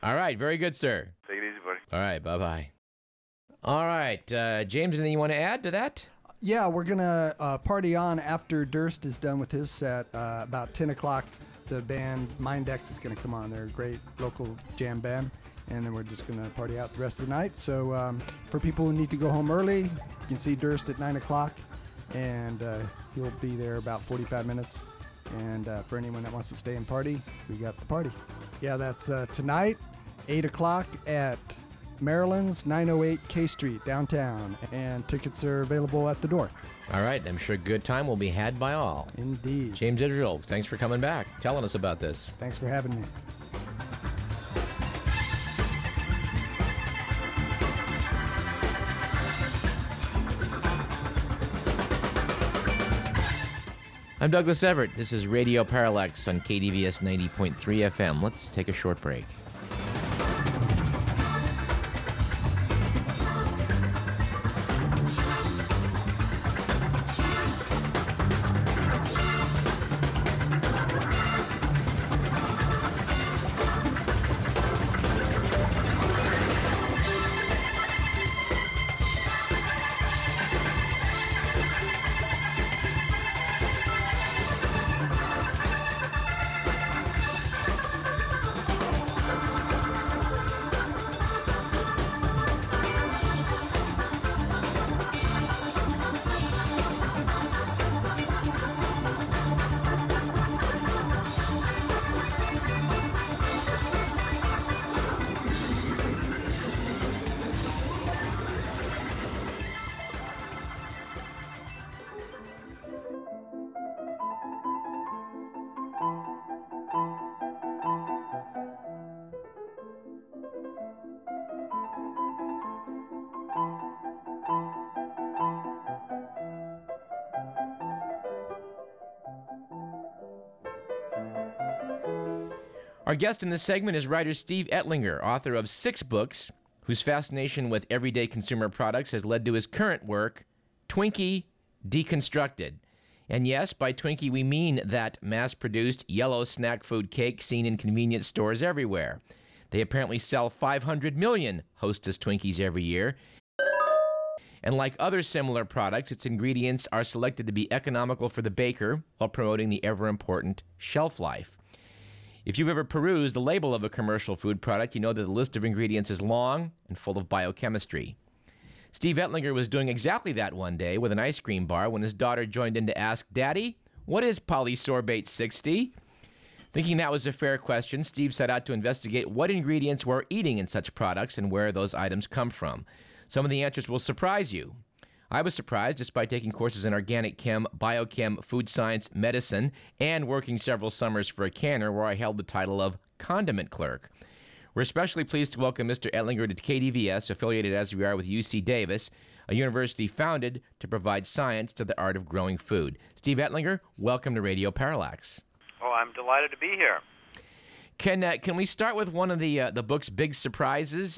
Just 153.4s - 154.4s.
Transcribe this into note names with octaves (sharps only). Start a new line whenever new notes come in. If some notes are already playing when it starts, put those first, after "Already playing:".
C#5
D5
B5
D#6
D#5